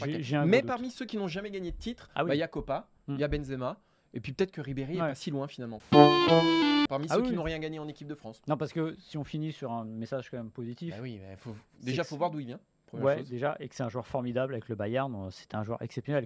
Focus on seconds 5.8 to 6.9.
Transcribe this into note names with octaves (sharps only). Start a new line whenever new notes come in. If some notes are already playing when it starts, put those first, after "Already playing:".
D3 F4
E3 E4
D4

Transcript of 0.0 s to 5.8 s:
un Mais doute. parmi ceux qui n'ont jamais gagné de titre, Ah oui. bah, il y a Copa, il Mm. y a Benzema, et puis peut-être que Ribéry est Ouais. pas si loin finalement.